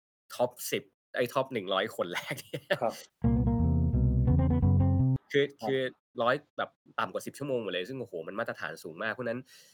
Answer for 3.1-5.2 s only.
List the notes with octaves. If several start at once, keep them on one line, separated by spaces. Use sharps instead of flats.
C2 A#2 A#3
B3
A#3
E2 C3
C2 B2
E2 C#3 B3
C4
B3
F#2 C#3 B3
C4
C3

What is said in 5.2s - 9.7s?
คือครับคือร้อยแบบต่ำกว่าสิบชั่วโมงหมดเลย ซึ่งโอ้โหมันมาตรฐานสูงมากเพราะฉะนั้น